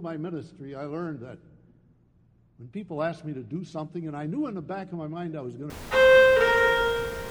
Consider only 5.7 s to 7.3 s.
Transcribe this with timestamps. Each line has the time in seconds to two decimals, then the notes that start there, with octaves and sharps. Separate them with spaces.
5.91 C5
6.38 A#4